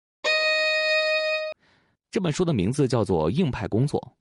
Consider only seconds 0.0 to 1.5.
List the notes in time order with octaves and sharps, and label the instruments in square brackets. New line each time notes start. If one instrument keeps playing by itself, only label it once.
[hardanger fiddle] D#5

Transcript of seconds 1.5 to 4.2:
这本书的名字叫做《硬派工作》，